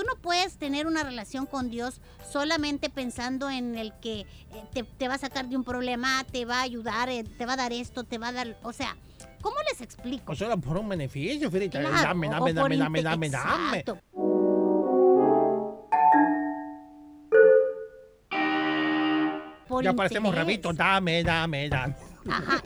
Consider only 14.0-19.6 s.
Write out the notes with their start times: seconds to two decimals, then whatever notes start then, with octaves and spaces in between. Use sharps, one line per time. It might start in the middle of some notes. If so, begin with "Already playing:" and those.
14.16 G3 G#3 B3 D4 D#4 F#4
14.80 C4 F#4
15.15 C#3 A3 D#4 G4 G#4
15.92 F#5 A5
16.12 D4 E5
17.32 A4 C5
18.33 D#4 G4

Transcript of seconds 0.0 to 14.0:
no puedes tener una relación con Dios solamente pensando en el que eh, te, va a sacar de un problema, te va a ayudar, eh, te va a dar esto, te va a dar... O sea, ¿cómo les explico? O solo por un beneficio. Claro, dame, dame, dame, dame, dame, dame.